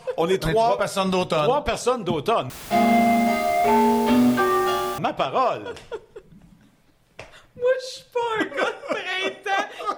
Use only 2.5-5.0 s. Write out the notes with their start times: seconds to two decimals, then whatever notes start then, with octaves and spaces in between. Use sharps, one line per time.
2.71 C2 A#2 G#3 F5
3.27 D#4 G4
3.64 A#2 G#4 A5
4.07 B2 B3 D4 D6
4.37 F#4 B4 G5 D6 G6
4.66 D5 F5 G#5